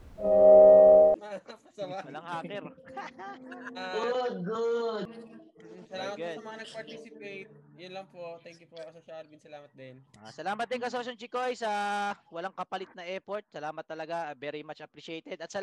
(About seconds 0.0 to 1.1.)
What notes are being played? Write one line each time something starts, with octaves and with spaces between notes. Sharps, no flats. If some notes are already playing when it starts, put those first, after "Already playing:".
F#2 G3 C5 D#5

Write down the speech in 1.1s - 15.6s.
na pasama. Walang hacker. good, good. Salamat good. po sa mga nag-participate. Yun lang po. Thank you po sa Alvin. Salamat din. Ah, salamat din Kasosyong Chikoy sa walang kapalit na effort. Salamat talaga. Very much appreciated. At sa